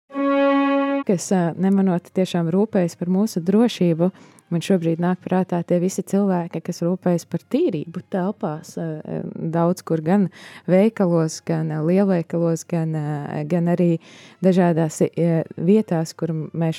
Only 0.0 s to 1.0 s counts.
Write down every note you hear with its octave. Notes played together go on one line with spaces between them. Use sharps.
C#4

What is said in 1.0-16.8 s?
kas nemanot tiešām rūpējas par mūsu drošību, Man šobrīd nāk prātā tie visi cilvēki, kas rūpējas par tīrību telpās, eh, daudz kur gan veikalos, gan lielveikalos, gan, eh, gan arī dažādās eh, vietās, kur mēs